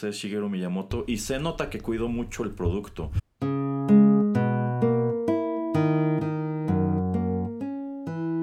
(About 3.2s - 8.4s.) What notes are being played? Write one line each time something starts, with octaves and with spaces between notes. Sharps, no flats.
C#3
G#3
B2
A#3
E4
D#3
D#3
F#2
A#3
C#4
E3